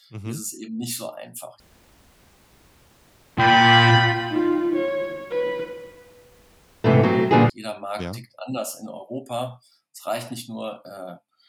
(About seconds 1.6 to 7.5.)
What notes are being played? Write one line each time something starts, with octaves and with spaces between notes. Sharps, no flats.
A#2 F4 D5 G5 B5
D#4 F4
C#5
B4
G#2 C3 E3 A3
F#3 A3 C4
A#2 D3 E3 G3 C#4 G#4